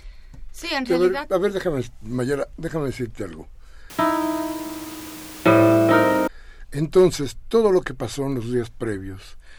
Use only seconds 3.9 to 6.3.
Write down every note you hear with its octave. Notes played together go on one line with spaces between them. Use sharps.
D#4 E4
A2 G3 C5
C4 D#4 A#4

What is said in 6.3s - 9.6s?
Entonces, todo lo que pasó en los días previos,